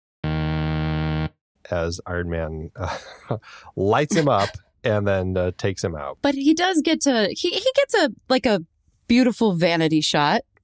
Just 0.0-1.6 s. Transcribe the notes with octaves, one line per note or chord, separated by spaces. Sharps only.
D#2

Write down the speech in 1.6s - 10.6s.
as Iron Man uh, lights him up and then uh, takes him out. But he does get to he he gets a like a beautiful vanity shot.